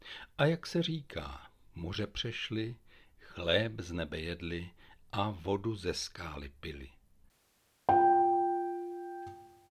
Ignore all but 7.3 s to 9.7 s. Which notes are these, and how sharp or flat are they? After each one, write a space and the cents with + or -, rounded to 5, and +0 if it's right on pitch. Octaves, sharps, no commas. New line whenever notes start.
F4 +0 G5 +0